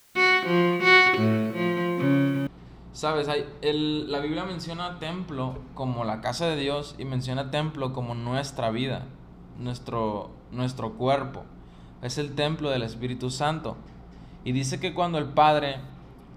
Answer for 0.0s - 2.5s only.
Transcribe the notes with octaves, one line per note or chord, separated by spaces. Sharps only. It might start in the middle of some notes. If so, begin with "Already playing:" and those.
F#4
F3
F#4
A2
F3
C#3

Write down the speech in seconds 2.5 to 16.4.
Sabes, el, la Biblia menciona templo como la casa de Dios y menciona templo como nuestra vida, nuestro, nuestro cuerpo. Es el templo del Espíritu Santo. Y dice que cuando el Padre